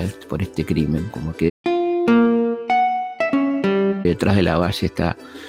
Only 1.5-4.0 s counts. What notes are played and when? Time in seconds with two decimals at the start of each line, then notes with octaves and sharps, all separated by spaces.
1.66 F4
2.08 A#3
2.70 F#5
3.20 E5
3.33 C#4
3.64 G3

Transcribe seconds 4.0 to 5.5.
detrás de la valle está